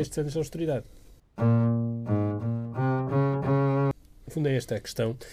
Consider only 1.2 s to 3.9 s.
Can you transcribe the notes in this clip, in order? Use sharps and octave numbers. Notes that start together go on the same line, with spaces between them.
A#2
G#2
A#2
C3
C#3
C#3